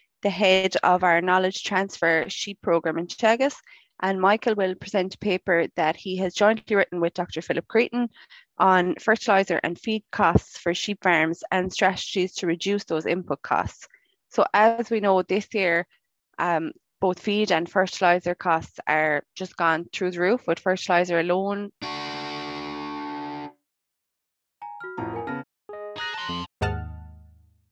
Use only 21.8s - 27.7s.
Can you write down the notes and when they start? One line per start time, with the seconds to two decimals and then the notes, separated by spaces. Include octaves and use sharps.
21.82 D4 F#4
24.62 G#5 A#5
24.80 F#4 F6
24.97 A1 F2 A#5
25.13 A#4 G#5
25.27 C#3 B3 A5 F6 A#6
25.69 G#4 D#5
25.98 G#4 A#5 F#6 A#6
26.14 A5 C6
26.29 F2
26.61 D#2 G#2 D#5 F#5 A5 F6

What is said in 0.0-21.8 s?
the head of our knowledge transfer sheep program in Teagasc, and Michael will present a paper that he has jointly written with Dr. Philip Creighton on fertilizer and feed costs for sheep farms and strategies to reduce those input costs. So as we know this year, um, both feed and fertilizer costs are just gone through the roof, with fertilizer alone